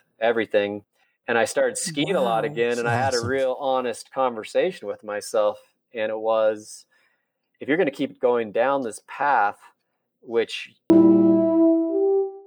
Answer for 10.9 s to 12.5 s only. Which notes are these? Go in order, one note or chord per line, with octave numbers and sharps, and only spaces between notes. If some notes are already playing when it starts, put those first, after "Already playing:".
Already playing: A#2 G3 E4
G4